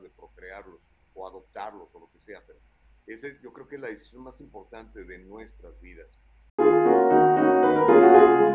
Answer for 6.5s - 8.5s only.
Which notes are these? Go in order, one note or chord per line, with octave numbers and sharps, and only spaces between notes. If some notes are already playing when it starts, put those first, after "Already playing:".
D#3 F4 G#4
A#3 C#4 F#4 A#4
D#3 D#4 F#4
A#3 C#4 D#4 F#4
D#3 B4
A#4
A#3 C#4 F4 G#4
F#4
C#3 F4 G#4
G#3